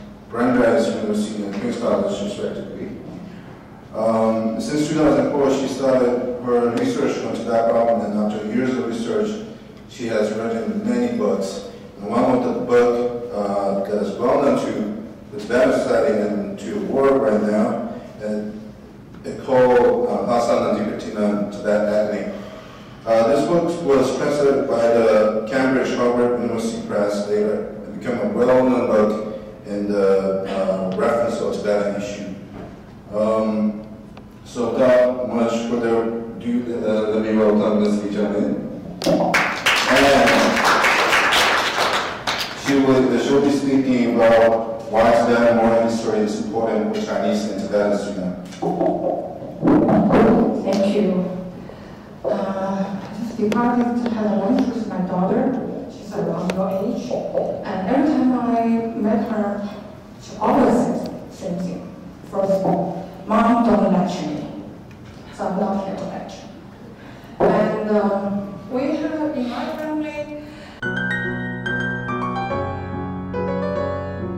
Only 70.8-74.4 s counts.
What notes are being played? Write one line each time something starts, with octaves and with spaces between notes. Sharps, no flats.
B2 F#3 F#6
G6
A#6
B2 F#3
B2 F#3 G6
G6
B2 F#3 D6
C#6
G5
F#2 C#3 F#3 C#5
F#2 C#3 F#3
F#2 C#3 F#3 B4
C#5
D5
F#2 C#3 F#3 C#5
A#2 F#3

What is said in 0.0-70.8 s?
Brandeis University and King's College, respectively. Um, since 2004, she started her research on tobacco, and after years of research, she has written many books. And one of the book uh, that is well known to the Tibetan Society and to the world right now, and called uh, Hasan and Tibetan Tibet Agony. Uh, this book was printed by the Cambridge Harvard University Press later and became a well-known book in the uh, reference of Tibetan issue. Um, so without much further ado, uh, let me welcome Ms. Li And she will, she'll be speaking about why Tibetan moral history is important for Chinese and Tibetan students. Thank you. Uh, this department has lunch with my daughter. She's around your age. And every time I met her, she always says same thing. First, of all, mom don't lecture me. So I'm not here to lecture. And um, we have, in my family,